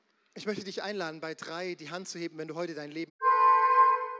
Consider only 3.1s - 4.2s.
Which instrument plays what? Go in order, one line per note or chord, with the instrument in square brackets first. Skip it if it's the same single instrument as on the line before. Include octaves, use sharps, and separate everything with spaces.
[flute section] A4 B4 C6 G6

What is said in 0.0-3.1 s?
ich möchte dich einladen, bei drei die Hand zu heben, wenn du heute dein Leben